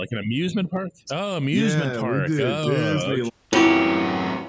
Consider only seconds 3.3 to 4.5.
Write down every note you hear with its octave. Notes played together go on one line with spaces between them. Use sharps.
F#2 E3 F#3 C4 C#4 E4 F4 G4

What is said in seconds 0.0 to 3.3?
Like an amusement park? Oh, amusement yeah, park. We did Oh, Disneyland.